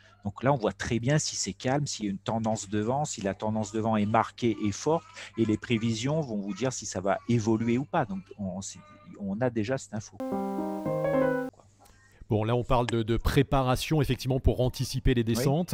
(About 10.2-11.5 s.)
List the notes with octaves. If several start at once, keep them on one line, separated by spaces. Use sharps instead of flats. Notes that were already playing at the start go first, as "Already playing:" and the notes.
Already playing: C4 C5
G3
D#4
D#3 C5
C#5
C4 C5
B4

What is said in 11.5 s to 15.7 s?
Quoi. Bon, là, on parle de, préparation, effectivement, pour anticiper les descentes.